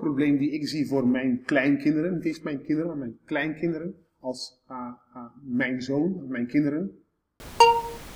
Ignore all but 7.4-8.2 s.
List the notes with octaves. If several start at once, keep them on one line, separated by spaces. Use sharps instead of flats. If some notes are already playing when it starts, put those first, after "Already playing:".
A#4